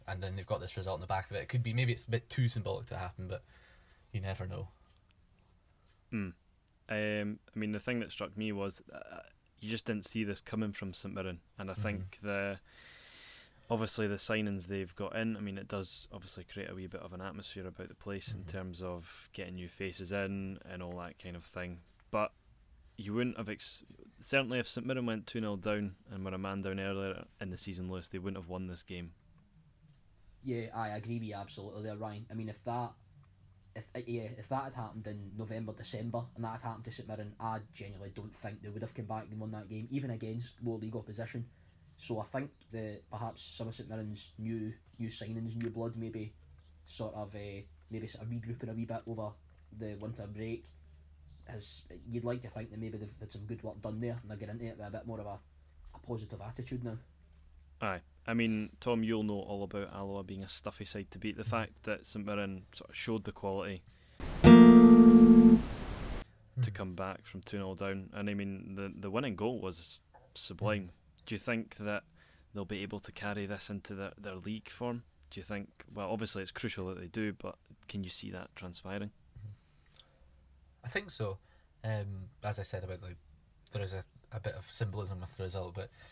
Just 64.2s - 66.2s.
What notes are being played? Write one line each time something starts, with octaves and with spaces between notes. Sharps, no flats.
F3 A3 A#3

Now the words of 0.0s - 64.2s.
And then they've got this result in the back of it. It could be maybe it's a bit too symbolic to happen, but you never know. Mm. Um, I mean, the thing that struck me was uh, you just didn't see this coming from St Mirren, and I think the obviously the signings they've got in. I mean, it does obviously create a wee bit of an atmosphere about the place in Mhm. terms of getting new faces in and all that kind of thing. But you wouldn't have ex- certainly if St Mirren went two 0 down and were a man down earlier in the season, Lewis, they wouldn't have won this game. Yeah, I agree with you absolutely there, Ryan. I mean, if that, if uh, yeah, if that had happened in November, December, and that had happened to St Mirren, I genuinely don't think they would have come back and won that game, even against low league opposition. So I think that perhaps some of St Mirren's new new signings, new blood, maybe sort of uh, maybe sort of regrouping a wee bit over the winter break. Has you'd like to think that maybe they've had some good work done there and they're getting into it with a bit more of a, a positive attitude now. Aye. I mean, Tom, you'll know all about Alloa being a stuffy side to beat. The fact that St Mirren sort of showed the quality